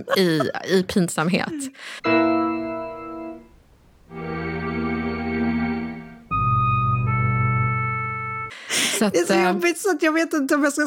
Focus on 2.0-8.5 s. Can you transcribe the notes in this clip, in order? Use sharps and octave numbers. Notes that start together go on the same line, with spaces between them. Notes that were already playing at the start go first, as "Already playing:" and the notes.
A#2 A#3 E4 B4 E6 C7
E2 A#3 G4 C#7
G#1 G2 B2 D#6
A4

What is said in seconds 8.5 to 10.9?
Så att, det är så eh, jobbigt så att jag vet inte om jag ska